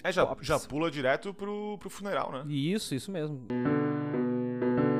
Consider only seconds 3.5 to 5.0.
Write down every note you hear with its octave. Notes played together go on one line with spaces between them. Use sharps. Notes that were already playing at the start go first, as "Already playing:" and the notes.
Already playing: B2
D3
B2
B2
D3